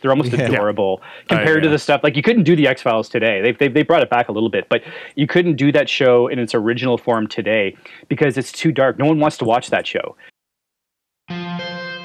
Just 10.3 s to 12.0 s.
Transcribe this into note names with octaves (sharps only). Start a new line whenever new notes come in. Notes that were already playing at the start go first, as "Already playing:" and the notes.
F3
C5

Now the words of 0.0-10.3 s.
They're almost yeah. adorable compared to the stuff like you couldn't do the X Files today. They, they they brought it back a little bit, but you couldn't do that show in its original form today because it's too dark. No one wants to watch that show.